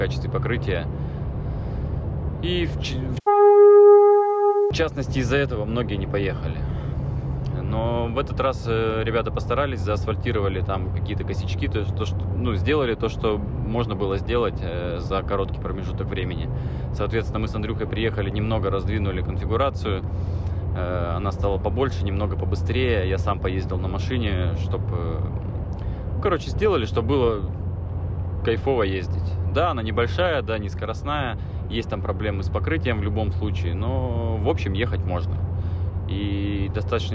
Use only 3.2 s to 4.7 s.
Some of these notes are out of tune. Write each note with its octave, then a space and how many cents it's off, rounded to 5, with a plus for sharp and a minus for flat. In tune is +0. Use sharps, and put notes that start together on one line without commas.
G#4 -20